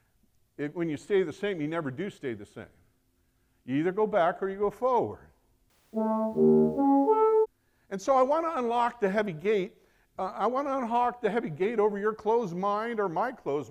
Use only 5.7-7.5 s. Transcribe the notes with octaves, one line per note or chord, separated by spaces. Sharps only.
A3
D#2
C#4
A4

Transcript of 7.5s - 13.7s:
And so I want to unlock the heavy gate. Uh, I want to unlock the heavy gate over your closed mind or my closed